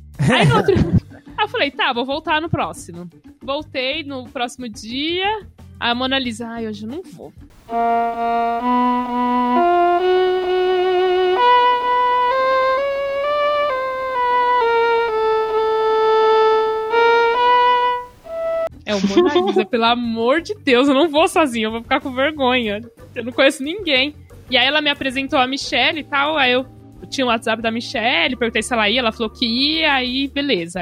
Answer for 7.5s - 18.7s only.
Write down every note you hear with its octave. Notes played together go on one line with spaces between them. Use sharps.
A#3
A#3
B3
B3
F4
F#4
F#4
B4
B4
C5
C#5
D5
C5
B4
A#4
A4
A4
A#4
B4
E5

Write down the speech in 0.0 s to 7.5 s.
Aí no outro. Aí eu falei, tá, vou voltar no próximo. Voltei no próximo dia. A Mona Lisa, ai, hoje eu não vou.